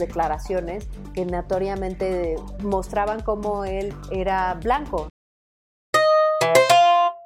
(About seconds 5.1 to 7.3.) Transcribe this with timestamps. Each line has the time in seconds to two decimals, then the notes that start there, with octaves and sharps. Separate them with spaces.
5.94 D#5
6.41 E3
6.55 C5
6.70 F4